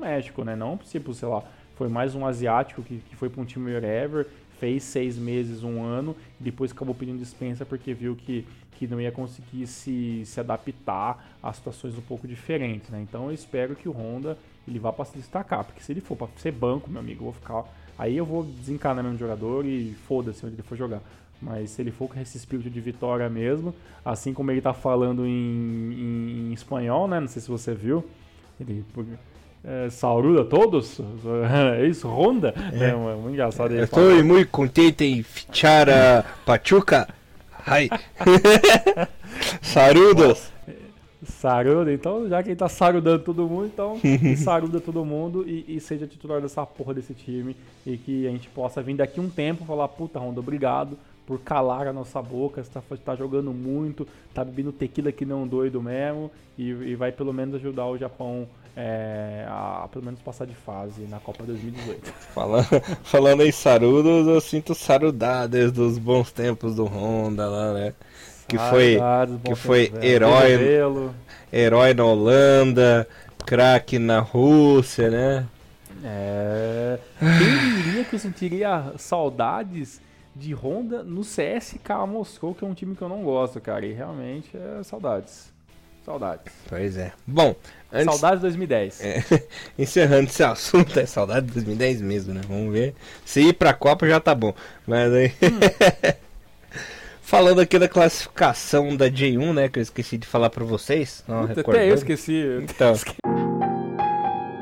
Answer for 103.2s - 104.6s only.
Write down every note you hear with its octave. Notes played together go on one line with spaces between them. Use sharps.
C3 F3 A#3 G#5
G5
G#5
G5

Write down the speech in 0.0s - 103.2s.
México, né, não tipo, sei lá, foi mais um asiático que, que foi para um time wherever fez seis meses, um ano, e depois acabou pedindo dispensa porque viu que, que não ia conseguir se, se adaptar a situações um pouco diferentes, né? Então eu espero que o Honda ele vá para se destacar, porque se ele for para ser banco, meu amigo, eu vou ficar. Aí eu vou desencanar meu jogador e foda-se onde ele for jogar. Mas se ele for com esse espírito de vitória mesmo, assim como ele tá falando em, em, em espanhol, né? Não sei se você viu. Ele, é, a todos. É isso, Honda. É, é muito engraçado. Estou muito contente em fichar a Pachuca. Ai. Saludos. Saruda, então já que ele tá sarudando todo mundo, então saruda todo mundo e, e, seja titular dessa porra desse time e que a gente possa vir daqui um tempo falar, puta Honda, obrigado por calar a nossa boca, você tá, jogando muito, tá bebendo tequila que não doido mesmo e, e vai pelo menos ajudar o Japão é, a pelo menos passar de fase na Copa 2018. Falando, falando em sarudos, eu sinto saudades dos bons tempos do Honda lá, né? Que foi, que foi herói, herói na Holanda, craque na Rússia, né? É. Quem diria que eu sentiria saudades de Honda no CSK Moscou, que é um time que eu não gosto, cara. E realmente é saudades. Saudades. Pois é. Bom, antes... Saudades 2010. É, encerrando esse assunto, é saudade de 2010 mesmo, né? Vamos ver. Se ir pra Copa já tá bom. Mas aí. Hum. Falando aqui da classificação da J1, né? Que eu esqueci de falar pra vocês. Não, Até eu esqueci. Então, que